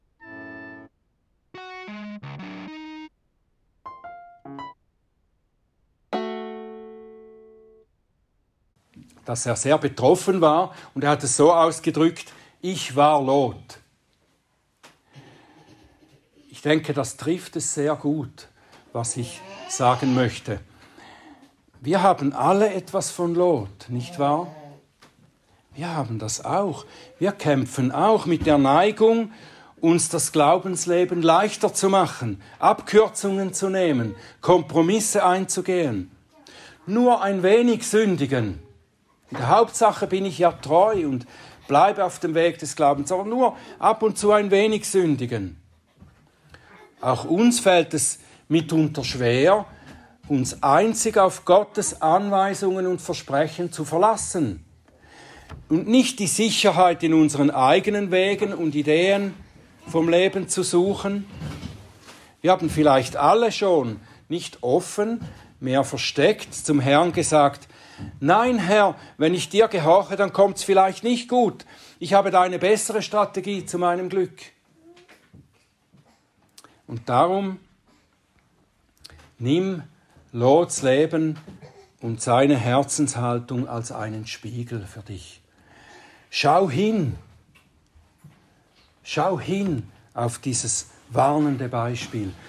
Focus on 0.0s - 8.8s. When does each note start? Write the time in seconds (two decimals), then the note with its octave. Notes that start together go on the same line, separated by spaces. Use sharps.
0.22 F#2 A2 E4 A5
1.55 F#4 F#5
1.87 G#3
2.23 C#2
2.39 F#3 D4
2.68 D#4
3.86 C6
4.04 F5
4.45 C#3
4.59 B5
6.13 A3 F#4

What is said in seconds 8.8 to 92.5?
dass er sehr betroffen war und er hat es so ausgedrückt, ich war Lot. Ich denke, das trifft es sehr gut, was ich sagen möchte. Wir haben alle etwas von Lot, nicht wahr? Wir haben das auch. Wir kämpfen auch mit der Neigung, uns das Glaubensleben leichter zu machen, Abkürzungen zu nehmen, Kompromisse einzugehen. Nur ein wenig sündigen. In der Hauptsache bin ich ja treu und bleibe auf dem Weg des Glaubens, aber nur ab und zu ein wenig sündigen. Auch uns fällt es mitunter schwer, uns einzig auf Gottes Anweisungen und Versprechen zu verlassen und nicht die Sicherheit in unseren eigenen Wegen und Ideen vom Leben zu suchen. Wir haben vielleicht alle schon nicht offen, mehr versteckt zum Herrn gesagt, nein Herr, wenn ich dir gehorche, dann kommt es vielleicht nicht gut. Ich habe da eine bessere Strategie zu meinem Glück. Und darum nimm Lots Leben und seine Herzenshaltung als einen Spiegel für dich. Schau hin, schau hin auf dieses warnende Beispiel